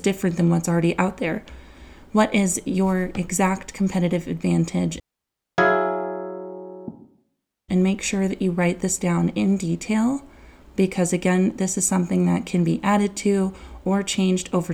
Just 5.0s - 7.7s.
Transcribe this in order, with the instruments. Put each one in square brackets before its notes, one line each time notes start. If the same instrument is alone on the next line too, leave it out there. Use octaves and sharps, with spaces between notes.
[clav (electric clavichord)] F#3 E4 G#4 E5 F5 G#5